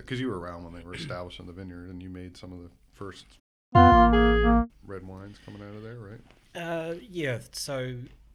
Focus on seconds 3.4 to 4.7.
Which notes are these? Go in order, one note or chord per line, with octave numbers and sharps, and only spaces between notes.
F2 B3 F4
A1 A#3
G#4
A#3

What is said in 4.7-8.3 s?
red wines coming out of there, right? Uh, yeah, so